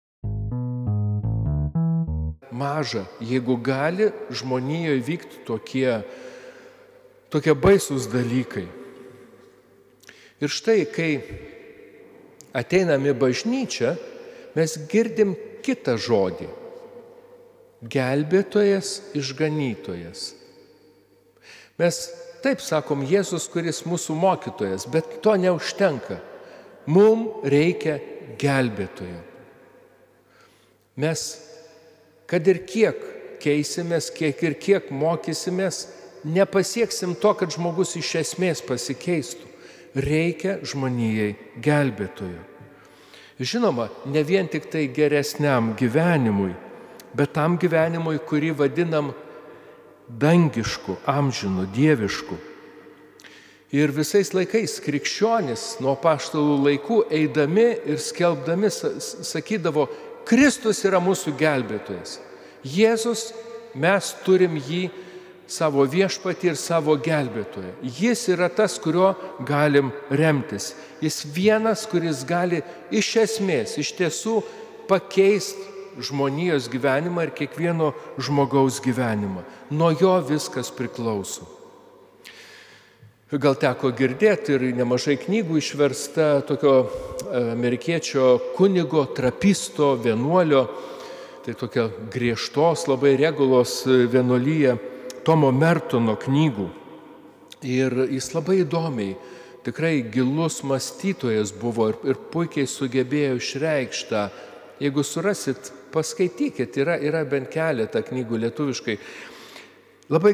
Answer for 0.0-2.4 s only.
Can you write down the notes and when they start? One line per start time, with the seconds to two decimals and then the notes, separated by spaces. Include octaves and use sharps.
0.24 G#1
0.52 B2
0.87 G#2
1.23 A1
1.46 D2
1.75 E3
2.07 D#2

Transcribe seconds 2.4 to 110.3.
maža, jeigu gali žmonijoje vykti tokie, tokie baisus dalykai. Ir štai, kai ateinam į bažnyčią, mes girdim kitą žodį- gelbėtojas, išganytojas. Mes taip sakom Jėzus, kuris mūsų mokytojas, bet to neužtenka. Mums reikia gelbėtojo. Mes, kad ir kiek keisimės, kiek ir kiek mokysimės, nepasieksim to, kad žmogus iš esmės pasikeistų. Reikia žmonijai gelbėtojo. Žinoma, ne vien tik tai geresniam gyvenimui, bet tam gyvenimui, kurį vadinam dangišku, amžinu, dievišku. Ir visais laikais krikščionis nuo paštalų laikų eidami ir skelbdami sakydavo, Kristus yra mūsų gelbėtojas. Jėzus, mes turim jį savo viešpatį ir savo gelbėtoją. Jis yra tas, kurio galim remtis. Jis vienas, kuris gali iš esmės, iš tiesų pakeisti žmonijos gyvenimą ir kiekvieno žmogaus gyvenimą. Nuo jo viskas priklauso. Gal teko girdėti ir nemažai knygų išversta tokio e, amerikiečio kunigo, trapisto, vienuolio, tai tokia griežtos, labai regulos vienuolyje Tomo Mertono knygų. Ir jis labai įdomiai, tikrai gilus mąstytojas buvo ir, ir puikiai sugebėjo išreikštą. Jeigu surasit, paskaitykit, yra, yra bent keletą knygų lietuviškai Labai